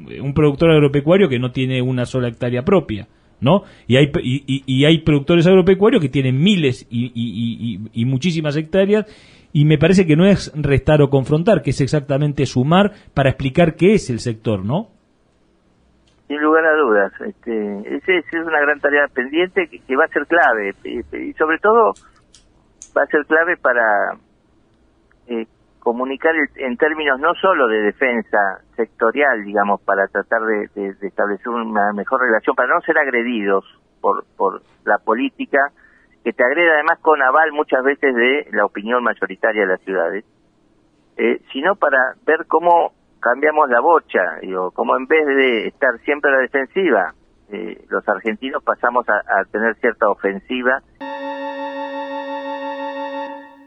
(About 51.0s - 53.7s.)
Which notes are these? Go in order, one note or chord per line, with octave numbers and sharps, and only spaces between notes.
C#4 A5 A#5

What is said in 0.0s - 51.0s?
un productor agropecuario que no tiene una sola hectárea propia. ¿no? Y hay, y, hay productores agropecuarios que tienen miles y, muchísimas hectáreas y me parece que no es restar o confrontar, que es exactamente sumar para explicar qué es el sector, ¿no? Sin lugar a dudas, este, esa es una gran tarea pendiente que, va a ser clave y sobre todo va a ser clave para eh, comunicar en términos no solo de defensa sectorial, digamos, para tratar de, establecer una mejor relación, para no ser agredidos por, por la política, que te agrede además con aval muchas veces de la opinión mayoritaria de las ciudades, eh, sino para ver cómo cambiamos la bocha, digo, cómo en vez de estar siempre a la defensiva, eh, los argentinos pasamos a, tener cierta ofensiva